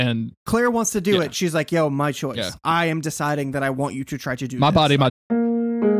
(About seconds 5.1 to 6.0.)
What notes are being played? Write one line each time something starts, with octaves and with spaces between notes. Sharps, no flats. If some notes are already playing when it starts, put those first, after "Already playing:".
A#3
G#3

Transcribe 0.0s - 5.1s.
And Claire wants to do Yeah. it. She's like, "Yo, my choice. Yeah. I am deciding that I want you to try to do my this." body, my